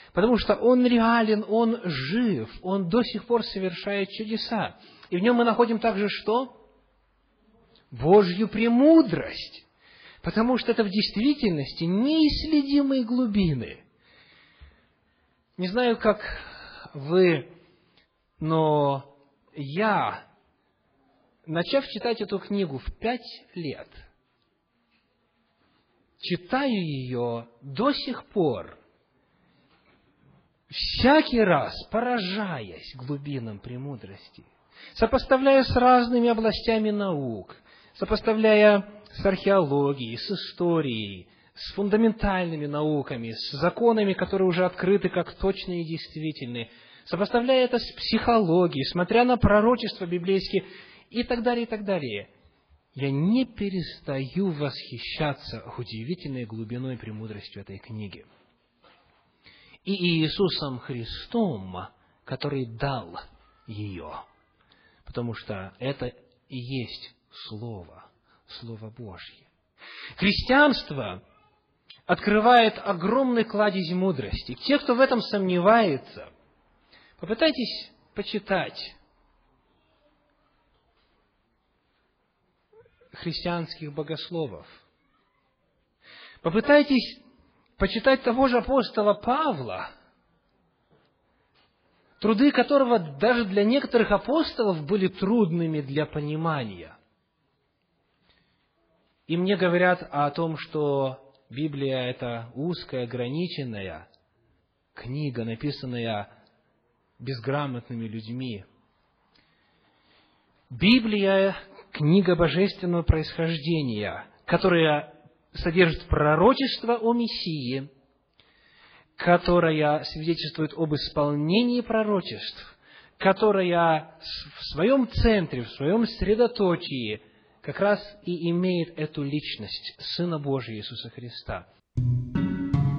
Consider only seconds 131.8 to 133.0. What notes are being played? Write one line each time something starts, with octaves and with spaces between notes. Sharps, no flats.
B2
F#3 C#4
C#3